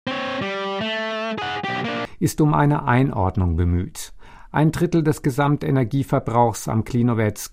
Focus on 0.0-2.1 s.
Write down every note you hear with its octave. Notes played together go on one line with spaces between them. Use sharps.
C4 C#5
G3
A3
G#4 F#5
B1 G4
A#3 D4